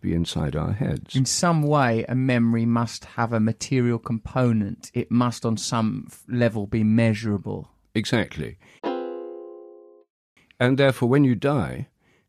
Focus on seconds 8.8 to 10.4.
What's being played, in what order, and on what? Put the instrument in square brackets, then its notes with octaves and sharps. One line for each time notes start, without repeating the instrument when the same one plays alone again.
[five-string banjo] C4 D#4 F4 G#4 B4